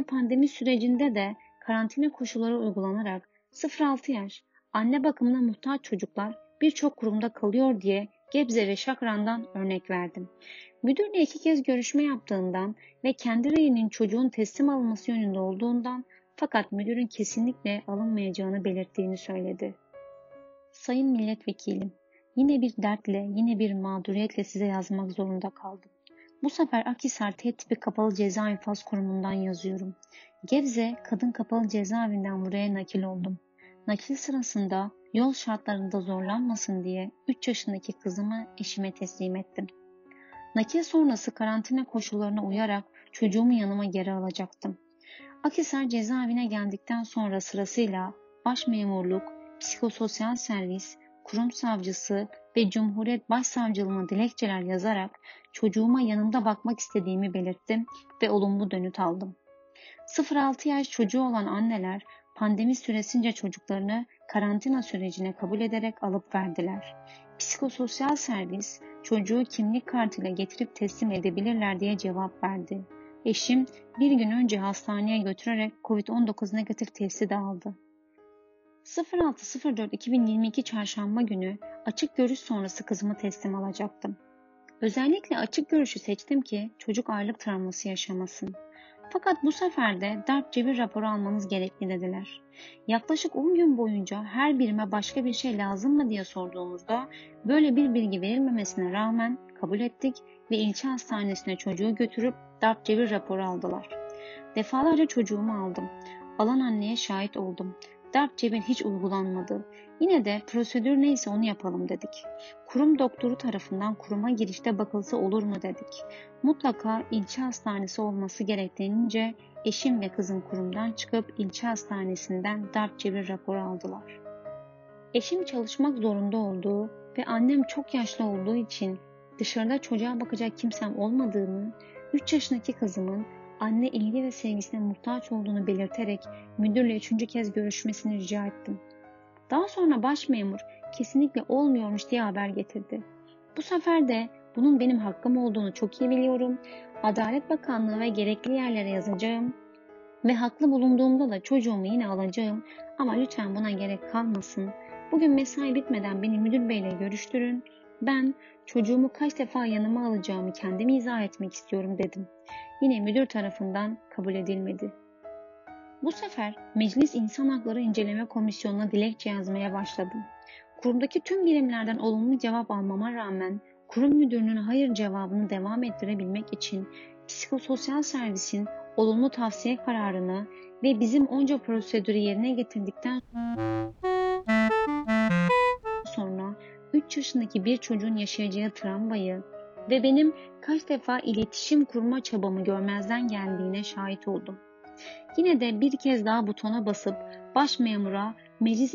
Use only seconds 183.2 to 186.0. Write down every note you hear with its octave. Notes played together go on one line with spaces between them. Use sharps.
A#3
A2
F#4
A3
A4
D4
A3
F3
B4
A4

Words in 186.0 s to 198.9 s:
sonra 3 yaşındaki bir çocuğun yaşayacağı travmayı ve benim kaç defa iletişim kurma çabamı görmezden geldiğine şahit oldum. Yine de bir kez daha butona basıp baş memura Meclis